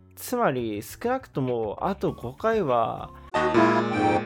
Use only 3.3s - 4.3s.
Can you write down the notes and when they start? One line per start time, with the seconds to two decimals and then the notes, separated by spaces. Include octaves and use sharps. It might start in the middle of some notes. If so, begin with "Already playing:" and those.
3.34 D#2 F#4 D#5 A5
3.54 A#2 G#3 E4 F4
3.92 F2 G#2 G5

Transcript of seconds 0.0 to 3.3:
つまり少なくともあと5回は